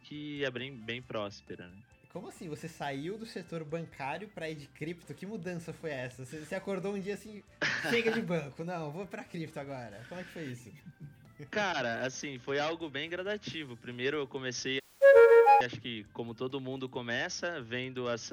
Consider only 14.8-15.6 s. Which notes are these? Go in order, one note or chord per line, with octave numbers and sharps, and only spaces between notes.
C#5
A#4
A#4
G#5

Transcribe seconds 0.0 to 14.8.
que é bem, bem próspera, né? Como assim? Você saiu do setor bancário para ir de cripto? Que mudança foi essa? Você, você acordou um dia assim, chega de banco, não, vou para cripto agora. Como é que foi isso? Cara, assim, foi algo bem gradativo. Primeiro eu comecei,